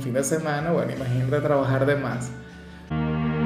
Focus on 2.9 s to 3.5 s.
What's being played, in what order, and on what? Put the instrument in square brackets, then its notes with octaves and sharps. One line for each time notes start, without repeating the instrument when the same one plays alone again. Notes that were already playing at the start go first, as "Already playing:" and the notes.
Already playing: [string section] D#2 D#3 A#3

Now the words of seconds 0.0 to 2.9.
fin de semana, bueno, imagínate trabajar de más.